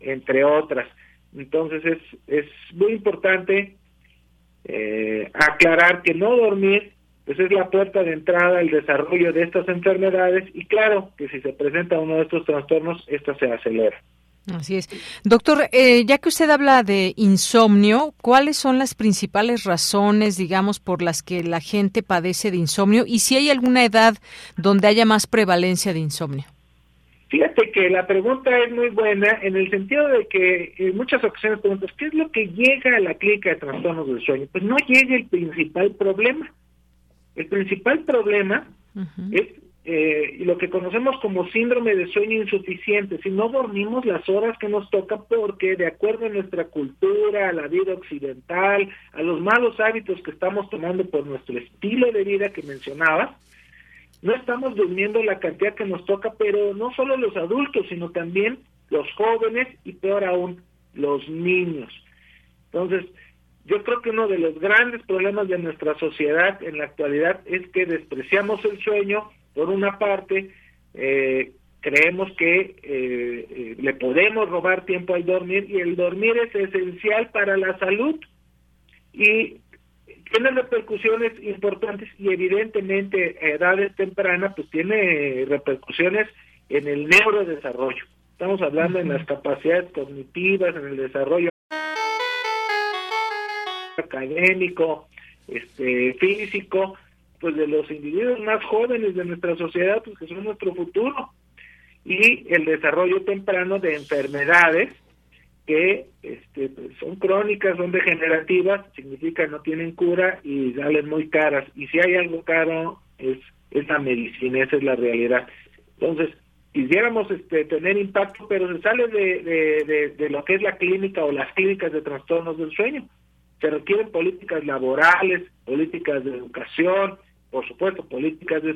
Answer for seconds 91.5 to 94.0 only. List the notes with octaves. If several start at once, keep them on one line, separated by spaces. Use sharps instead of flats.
D#4
A4
B4
A4
G#4
F#4
A4
G#4
G#4
F#4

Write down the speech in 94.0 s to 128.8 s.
académico, este físico, pues de los individuos más jóvenes de nuestra sociedad, pues que son nuestro futuro y el desarrollo temprano de enfermedades que este, pues, son crónicas, son degenerativas, significa no tienen cura y salen muy caras. Y si hay algo caro, es, es la medicina, esa es la realidad. Entonces, quisiéramos este, tener impacto, pero se sale de, de, de, lo que es la clínica o las clínicas de trastornos del sueño. Se requieren políticas laborales, políticas de educación, por supuesto, políticas de